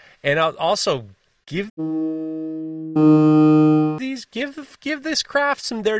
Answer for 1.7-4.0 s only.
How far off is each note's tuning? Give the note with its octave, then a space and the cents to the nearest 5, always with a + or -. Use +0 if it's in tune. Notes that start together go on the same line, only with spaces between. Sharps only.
D#3 +30
D#3 -20